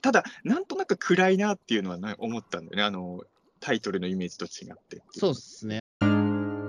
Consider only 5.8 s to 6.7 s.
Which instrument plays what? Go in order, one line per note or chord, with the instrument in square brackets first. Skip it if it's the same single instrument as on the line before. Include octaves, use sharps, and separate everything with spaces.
[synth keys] G#2 G#3 D4 F6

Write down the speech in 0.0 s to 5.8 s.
ただ、なんとなく暗いなっていうのは、ね、思ったんだよね。あの、タイトルのイメージと違って。そうですね。